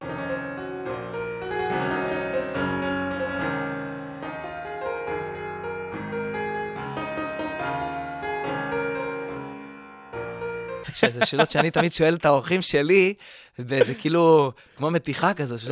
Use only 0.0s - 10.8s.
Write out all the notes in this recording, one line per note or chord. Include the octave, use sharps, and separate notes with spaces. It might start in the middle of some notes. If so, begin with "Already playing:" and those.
F1 F2 C3 D#3 C#4
D#4
C#4
C4
F#4
A#1 A#2 C5
A#4
F#4
G#4
F#4
C2 C3 D#3 F#4
C#4
D#4
C#4
D#4
C4
F#1 F#2 C#3 C#4
C#4
C#4
C4
C#4
C#2 C3 D#3
D#2 D#3 D#4
F4
G#4
C5
A#4
F#1 F#2 D#3 G#4
G#4
A#4
G#1 G#2 D#3
A#4
G#4
G#4
C#2 C#3
D#4
D#4
D#4
D#2 C#3 F4
F4
G#4
C#2 C3 D#3 C#4
A#4
C5
A#4
C#2 C#3
A#1 A#2 A#4
A#4
C5